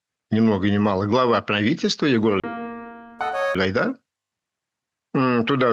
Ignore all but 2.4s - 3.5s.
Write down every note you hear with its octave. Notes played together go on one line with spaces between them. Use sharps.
A#3
A4 D#5 F#5
C#5 D#5